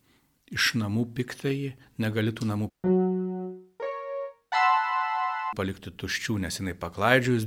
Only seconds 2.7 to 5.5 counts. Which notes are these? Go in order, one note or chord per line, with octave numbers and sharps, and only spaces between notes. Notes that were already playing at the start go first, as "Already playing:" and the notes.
F#3
A#4 C#5
F#5 A5 B5 C6 E6